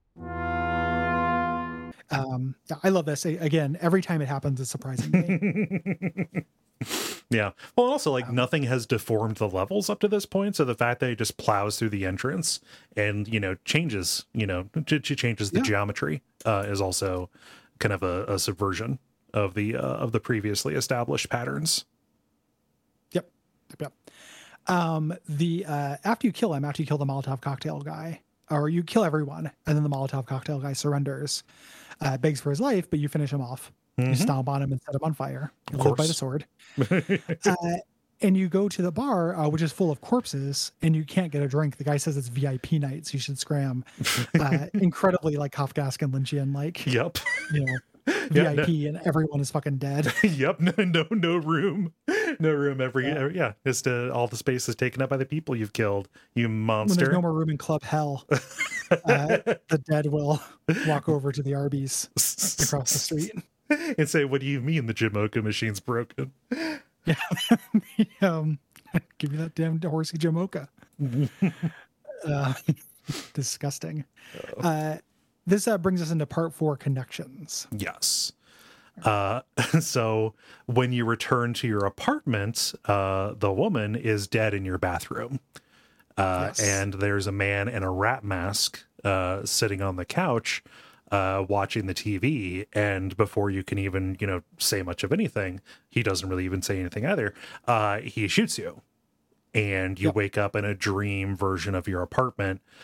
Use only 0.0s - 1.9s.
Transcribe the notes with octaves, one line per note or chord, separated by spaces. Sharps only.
E2 F4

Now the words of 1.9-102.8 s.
Um, yeah, I love this. Again, every time it happens, it's surprising me. Yeah. Well, also, like, nothing has deformed the levels up to this point. So the fact that it just plows through the entrance and, you know, changes, you know, ch- ch- changes the Yeah. geometry uh, is also kind of a, a subversion of the uh, of the previously established patterns. Yep. Yep. Yep. Um, the uh, after you kill him, after you kill the Molotov cocktail guy, or you kill everyone, and then the Molotov cocktail guy surrenders, uh, begs for his life, but you finish him off. You stomp on him and set him on fire. You live by the sword. uh, and you go to the bar, uh, which is full of corpses, and you can't get a drink. The guy says it's VIP night, so you should scram. Uh, incredibly like Kafkaesque and Lynchian, like Yep. you know, Yeah, VIP, and everyone is fucking dead. yep. No, no, no room. No room. Every, every yeah. Just uh, all the space is taken up by the people you've killed. You when monster. there's no more room in club hell uh, the dead will walk over to the arby's across the street and say, "What do you mean the Jamocha machine's broken?" um, give me that damn horsey jamocha uh, disgusting uh, this uh, brings us into part four connections Yes. Uh, so when you return to your apartment, uh, the woman is dead in your bathroom. Uh, Yes. and there's a man in a rat mask uh, sitting on the couch uh, watching the TV. And before you can even, you know, say much of anything, he doesn't really even say anything either. Uh, he shoots you. And you Yep. wake up in a dream version of your apartment.